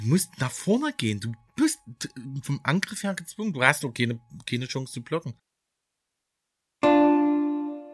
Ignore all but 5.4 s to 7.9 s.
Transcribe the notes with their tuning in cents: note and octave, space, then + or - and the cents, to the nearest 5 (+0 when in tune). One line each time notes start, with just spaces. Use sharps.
D4 +0 F4 +0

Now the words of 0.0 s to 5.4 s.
Du musst nach vorne gehen. Du bist vom Angriff her gezwungen. Du hast doch keine, keine Chance zu blocken.